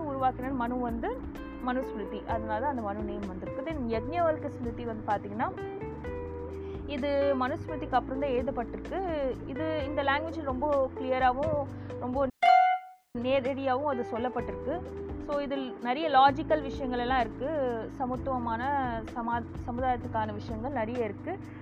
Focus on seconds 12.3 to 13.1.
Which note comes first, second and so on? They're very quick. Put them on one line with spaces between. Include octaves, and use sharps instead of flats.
F5 F#5 F6